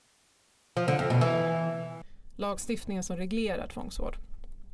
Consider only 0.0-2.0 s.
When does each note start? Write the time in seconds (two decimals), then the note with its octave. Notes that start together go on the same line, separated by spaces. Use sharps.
0.77 F3
0.88 D3
0.99 F2
1.10 B2
1.21 E3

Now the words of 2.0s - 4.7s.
lagstiftningen som reglerar tvångsvård.